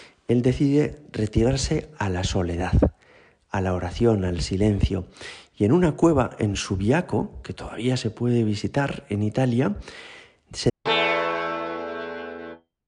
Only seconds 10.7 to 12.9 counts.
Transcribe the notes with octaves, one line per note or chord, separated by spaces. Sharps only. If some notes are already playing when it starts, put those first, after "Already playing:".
E2 A3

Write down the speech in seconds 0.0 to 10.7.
él decide retirarse a la soledad, a la oración, al silencio. Y en una cueva en Subiaco, que todavía se puede visitar en Italia, se